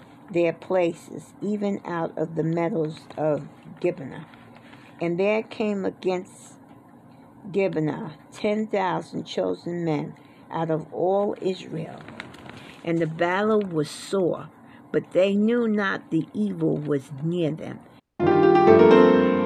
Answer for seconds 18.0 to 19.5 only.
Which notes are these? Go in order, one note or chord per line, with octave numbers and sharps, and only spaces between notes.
G2 D#3 F4 G4
F4
G4
G4
G2 F3 A3 A4
A#3 A#4
C4 C5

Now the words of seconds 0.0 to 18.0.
their places, even out of the meadows of Gibeah. And there came against Gibeah ten thousand chosen men out of all Israel. And the battle was sore, but they knew not the evil was near them.